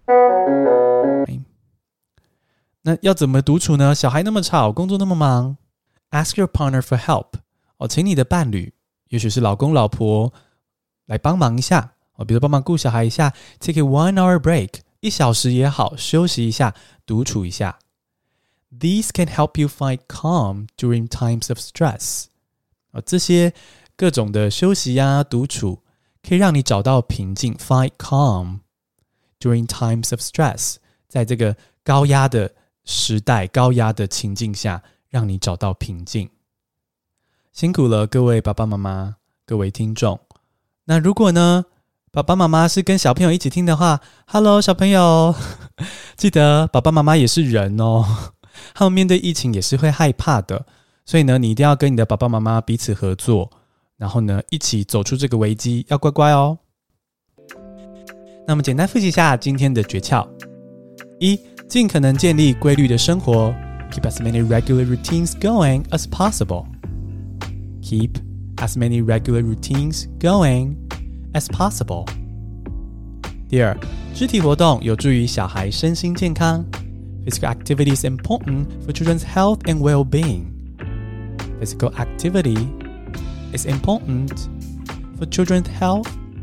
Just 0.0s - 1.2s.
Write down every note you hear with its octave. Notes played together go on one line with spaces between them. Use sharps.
B3
F#3
C#3
B2
C#3